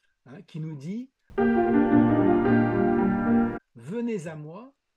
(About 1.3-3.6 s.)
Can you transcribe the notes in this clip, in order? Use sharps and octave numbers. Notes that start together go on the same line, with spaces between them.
A#3 G4
F4
A#3
D4
A#2 D4
D#4
G3
F4
A#2 G4
G3
G3
A#3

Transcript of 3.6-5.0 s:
Venez à moi,